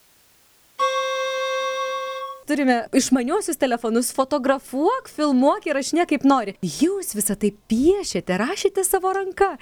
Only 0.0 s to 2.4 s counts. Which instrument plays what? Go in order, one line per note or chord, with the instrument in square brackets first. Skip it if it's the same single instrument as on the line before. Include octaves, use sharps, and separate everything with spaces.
[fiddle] C5 [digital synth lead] C#6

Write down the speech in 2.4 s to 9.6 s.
turime išmaniosius telefonus, fotografuok, filmuok ir aš niekaip kaip nori. Jūs visą tai piešėte, rašėte savo ranką.